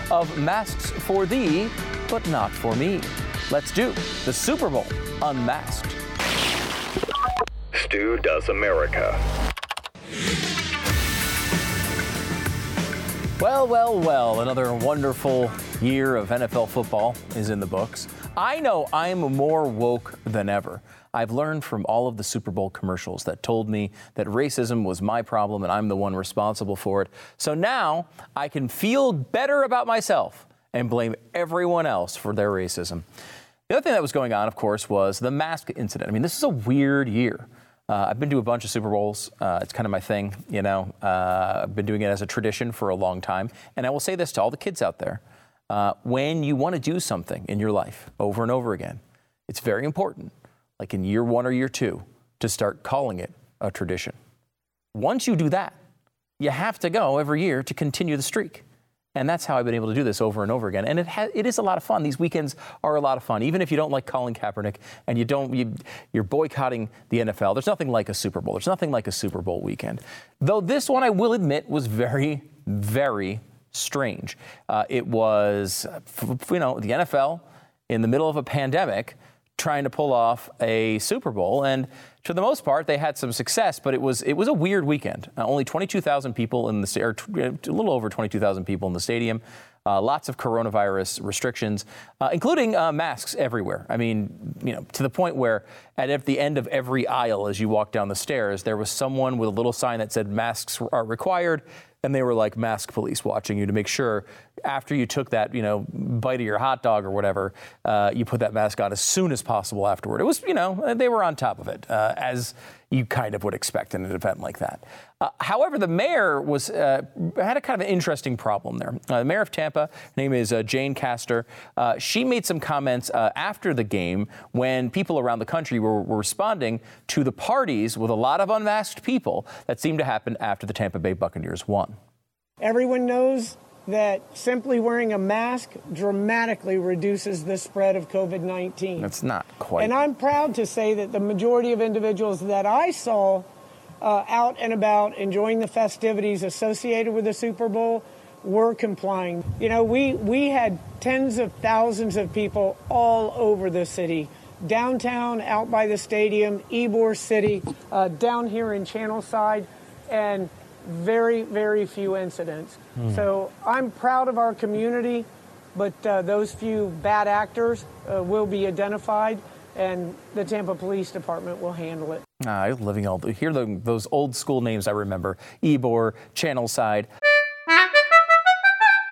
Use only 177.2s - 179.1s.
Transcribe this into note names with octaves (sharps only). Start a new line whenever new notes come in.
D5
E4
F#4
D5
E5
E5
F#5
G5
A5
G5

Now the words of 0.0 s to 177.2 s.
of masks for thee, but not for me. Let's do the Super Bowl unmasked. Stu Does America. Well, well, well, another wonderful year of NFL football is in the books. I know I'm more woke than ever. I've learned from all of the Super Bowl commercials that told me that racism was my problem and I'm the one responsible for it. So now I can feel better about myself and blame everyone else for their racism. The other thing that was going on, of course, was the mask incident. I mean, this is a weird year. Uh, I've been to a bunch of Super Bowls. Uh, it's kind of my thing, you know. Uh, I've been doing it as a tradition for a long time. And I will say this to all the kids out there uh, when you want to do something in your life over and over again, it's very important, like in year one or year two, to start calling it a tradition. Once you do that, you have to go every year to continue the streak. And that's how I've been able to do this over and over again. And it, ha- it is a lot of fun. These weekends are a lot of fun. Even if you don't like Colin Kaepernick and you don't, you, you're boycotting the NFL, there's nothing like a Super Bowl. There's nothing like a Super Bowl weekend. Though this one, I will admit, was very, very strange. Uh, it was, you know, the NFL in the middle of a pandemic trying to pull off a Super Bowl. And for the most part, they had some success, but it was it was a weird weekend. Uh, only 22,000 people in the or a little over 22,000 people in the stadium. Uh, lots of coronavirus restrictions, uh, including uh, masks everywhere. I mean, you know, to the point where at the end of every aisle, as you walk down the stairs, there was someone with a little sign that said masks are required and they were like mask police watching you to make sure after you took that you know bite of your hot dog or whatever uh, you put that mask on as soon as possible afterward. It was you know they were on top of it uh, as you kind of would expect in an event like that. Uh, however the mayor was uh, had a kind of an interesting problem there. Uh, the mayor of tampa her name is uh, jane castor she made some comments after the game when people around the country were, were responding to the parties with a lot of unmasked people that seemed to happen after the tampa bay buccaneers won. Everyone knows that simply wearing a mask dramatically reduces the spread of COVID 19. That's not quite. And I'm proud to say that the majority of individuals that I saw uh, out and about enjoying the festivities associated with the Super Bowl were complying. You know, we, we had tens of thousands of people all over the city. Downtown, out by the stadium, Ybor City, uh, down here in Channelside, and very, very few incidents. Mm. So I'm proud of our community, but uh, those few bad actors uh, will be identified, and the Tampa Police Department will handle it. Ah, I living all hear the, those old school names I remember: Ybor, Channelside.